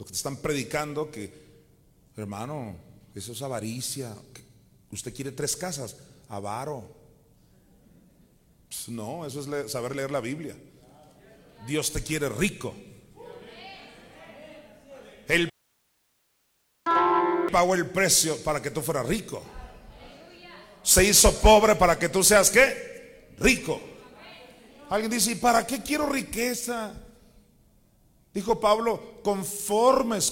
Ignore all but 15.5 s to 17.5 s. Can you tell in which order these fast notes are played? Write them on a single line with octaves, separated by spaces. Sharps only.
E4 G3 F3